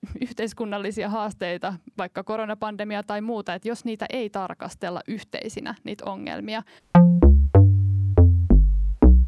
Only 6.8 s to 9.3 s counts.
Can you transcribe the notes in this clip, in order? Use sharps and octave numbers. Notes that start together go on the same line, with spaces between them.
F3
C#2
G2
F2
G1
B1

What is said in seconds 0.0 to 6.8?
yhteiskunnallisia haasteita, vaikka koronapandemia tai muuta, että jos niitä ei tarkastella yhteisinä, niitä ongelmia,